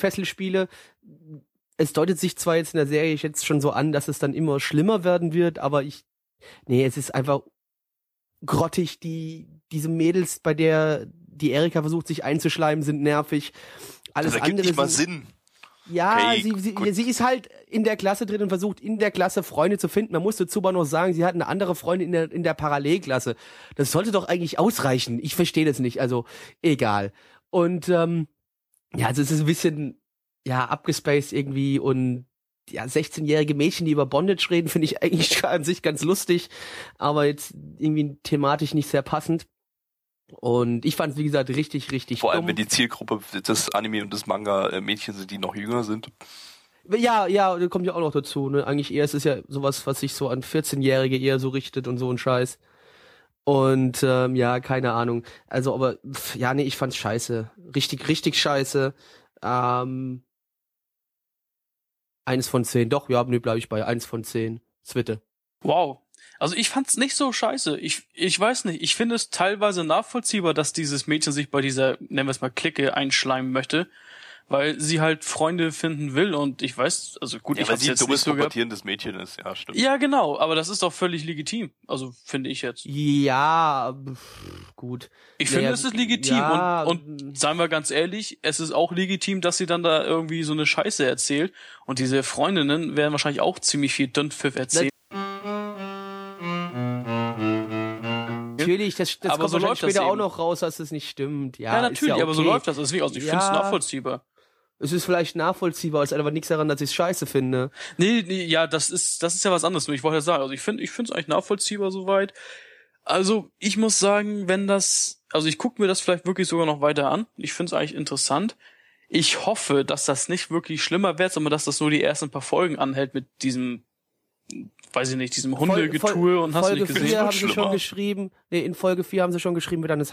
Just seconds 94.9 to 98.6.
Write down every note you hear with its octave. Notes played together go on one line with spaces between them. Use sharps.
G3
G#3
G3
F3
B2
A#2
A2
A2
A#2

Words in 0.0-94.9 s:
Fesselspiele. Es deutet sich zwar jetzt in der Serie jetzt schon so an, dass es dann immer schlimmer werden wird, aber ich, nee, es ist einfach grottig. Die, diese Mädels, bei der die Erika versucht, sich einzuschleimen, sind nervig. Alles das ergibt andere nicht mal Sinn. Ja, Okay, sie, sie, gut. sie ist halt in der Klasse drin und versucht in der Klasse Freunde zu finden. Man muss dazu aber noch sagen, sie hat eine andere Freundin in der, in der Parallelklasse. Das sollte doch eigentlich ausreichen. Ich verstehe das nicht. Also egal. Und ähm, ja, also es ist ein bisschen ja abgespaced irgendwie und ja 16-jährige Mädchen, die über Bondage reden, finde ich eigentlich an sich ganz lustig, aber jetzt irgendwie thematisch nicht sehr passend. Und ich fand es wie gesagt richtig, richtig Vor allem, dumm. wenn die Zielgruppe des Anime und des Manga äh, Mädchen sind, die noch jünger sind. Ja, ja, da kommt ja auch noch dazu, ne? Eigentlich eher, es ist ja sowas, was sich so an 14-Jährige eher so richtet und so ein Scheiß. Und ähm, ja, keine Ahnung. Also, aber pf, ja, nee, ich fand's scheiße. Richtig, richtig scheiße. Ähm, eines von zehn. Doch, ja, nee, bleib ich bei. Eins von zehn. Zwitte. Wow. Also ich fand's nicht so scheiße. Ich, ich weiß nicht. Ich finde es teilweise nachvollziehbar, dass dieses Mädchen sich bei dieser, nennen wir es mal, Clique einschleimen möchte. Weil sie halt Freunde finden will und ich weiß, also gut, Ja, ich weil sie ein jetzt nicht dummes, so pubertierendes Mädchen ist. Ja, stimmt. Ja, genau, aber das ist doch völlig legitim. Also finde ich jetzt. Ja, gut. Ich finde, Naja, es ist legitim. ja, und, und seien wir ganz ehrlich, es ist auch legitim, dass sie dann da irgendwie so eine Scheiße erzählt. Und diese Freundinnen werden wahrscheinlich auch ziemlich viel Dünnpfiff erzählen.